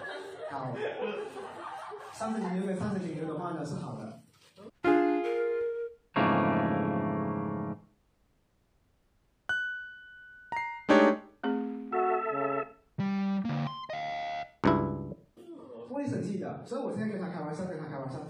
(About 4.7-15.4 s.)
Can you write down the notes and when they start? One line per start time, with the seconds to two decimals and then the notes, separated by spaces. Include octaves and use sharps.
4.84 D4 F4 G#4
5.24 A#4
6.16 F2 G#2 C#3 E3 A3 A#3
9.49 F#6
10.52 A#5 C7
10.89 G#3 A3 D4 D#4 G4 C#5
11.44 A3 C4 G#4
11.92 F#4 A4 E5
12.33 C#3
13.00 G3
13.45 D3 A#3
13.67 C6
13.90 D#5 F5
14.64 C#2 G2 E4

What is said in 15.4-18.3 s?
不会生气的，所以我现在跟他开玩笑，跟他开玩笑。